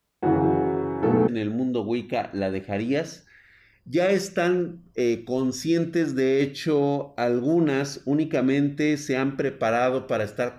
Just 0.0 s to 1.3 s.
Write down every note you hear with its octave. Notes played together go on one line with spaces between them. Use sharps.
F#2 C#3 E3 F#4
B1 B2 F#3 A3 A4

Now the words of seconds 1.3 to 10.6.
en el mundo Wicca, ¿la dejarías? Ya están eh, conscientes, de hecho, algunas únicamente se han preparado para estar